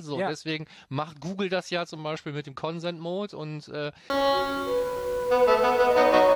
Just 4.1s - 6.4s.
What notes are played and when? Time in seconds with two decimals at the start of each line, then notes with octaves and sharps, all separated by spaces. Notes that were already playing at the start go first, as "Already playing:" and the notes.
Already playing: C#4
4.33 F#4
4.65 B4
5.31 B3
5.48 A3
5.64 B3
5.79 B3
5.88 D#5
5.96 B3 D#4 C#5
6.13 D#4 F#4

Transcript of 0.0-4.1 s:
So, ja. deswegen macht Google das ja zum Beispiel mit dem Consent Mode und äh,